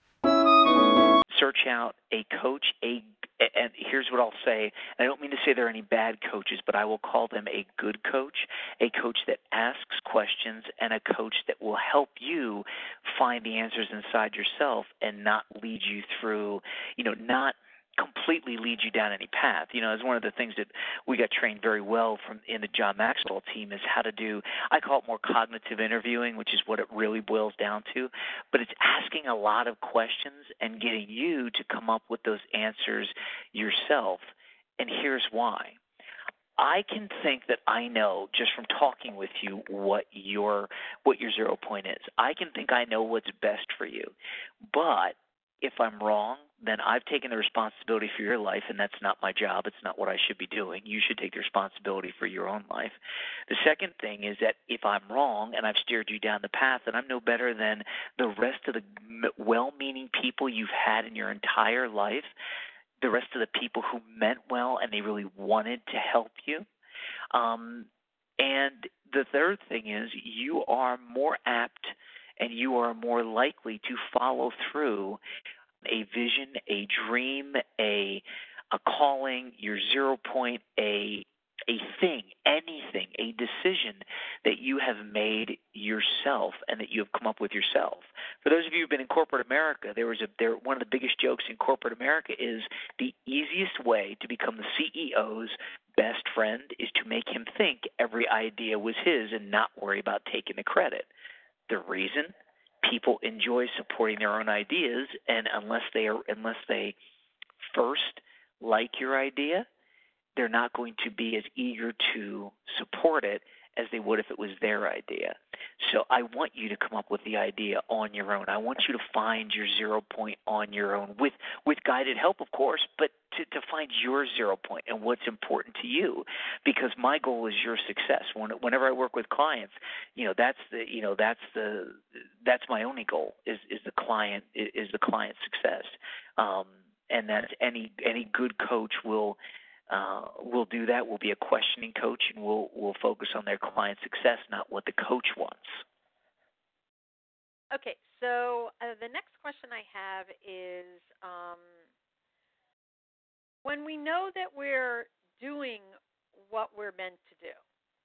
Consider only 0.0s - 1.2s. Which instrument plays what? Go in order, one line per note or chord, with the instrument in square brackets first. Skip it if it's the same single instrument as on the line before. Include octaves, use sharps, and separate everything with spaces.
[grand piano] C#4 E4 [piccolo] E6
[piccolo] D#6
[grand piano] B3 D#4 [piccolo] C#6
[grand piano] A3 C#4
C#4 E4